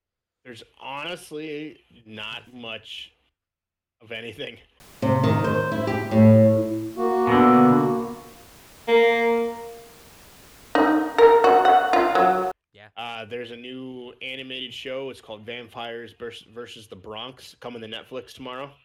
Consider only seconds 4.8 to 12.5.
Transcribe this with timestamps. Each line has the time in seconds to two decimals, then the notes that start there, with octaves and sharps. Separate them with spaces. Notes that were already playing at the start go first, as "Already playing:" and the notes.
5.02 C3
5.24 D#3
5.44 C5
5.72 E4
5.87 G4
6.11 A2
6.97 A#3 F#4
7.27 B2 D3
8.88 A#3
10.75 D#4
11.18 A#4
11.44 F#4
11.65 F#5
11.93 F4
12.15 F#3